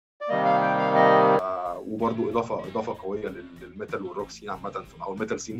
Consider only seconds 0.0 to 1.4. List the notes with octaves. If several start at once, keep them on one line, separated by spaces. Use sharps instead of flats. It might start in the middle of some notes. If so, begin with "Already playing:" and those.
D5
C3 D#3 G3 A#3 D#5
F5
G5
F5
D#5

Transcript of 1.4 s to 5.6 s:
وبرده إضافة إضافة قوية لل- لل metal وال rock scene عامة أو ال metal scene